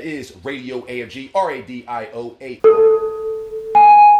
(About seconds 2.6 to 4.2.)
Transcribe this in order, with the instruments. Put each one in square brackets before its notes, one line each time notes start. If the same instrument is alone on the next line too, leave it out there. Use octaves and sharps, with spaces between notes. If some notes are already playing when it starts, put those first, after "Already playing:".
[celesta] A4
G#5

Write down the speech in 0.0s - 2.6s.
is radio AFG, R A D I O A